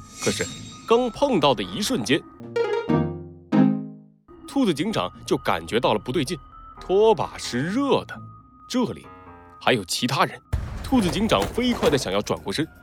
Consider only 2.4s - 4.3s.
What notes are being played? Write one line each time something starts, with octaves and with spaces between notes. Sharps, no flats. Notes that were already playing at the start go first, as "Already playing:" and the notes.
Already playing: A#2
A#4
G#4
A#4
F2 D#3 A#3 D#4
D#3 G#3 C4 D#4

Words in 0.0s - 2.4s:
可是刚碰到的一瞬间，